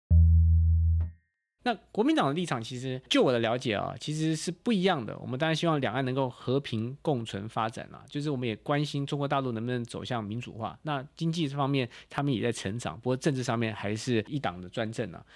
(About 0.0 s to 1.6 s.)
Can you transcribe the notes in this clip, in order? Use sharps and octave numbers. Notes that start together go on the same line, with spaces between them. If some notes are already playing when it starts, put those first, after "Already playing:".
E2